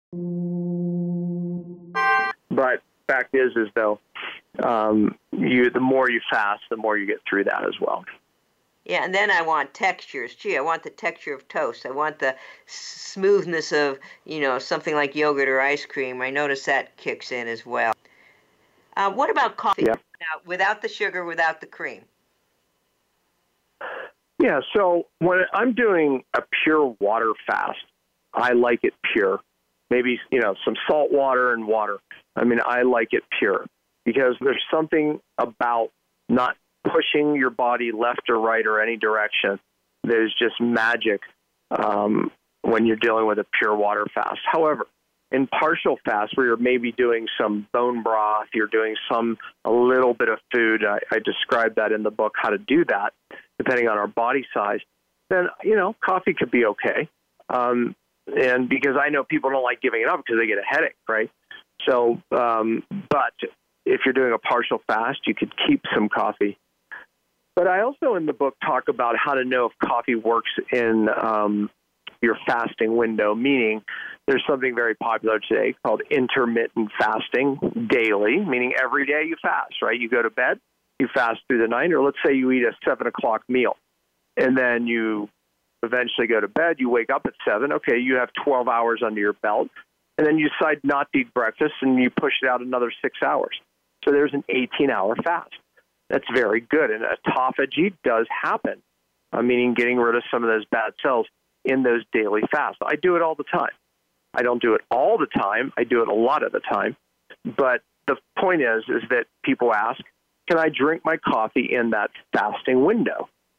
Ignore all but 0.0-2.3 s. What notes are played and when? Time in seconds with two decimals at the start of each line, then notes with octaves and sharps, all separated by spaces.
0.13 F3
1.95 G4 A4 C6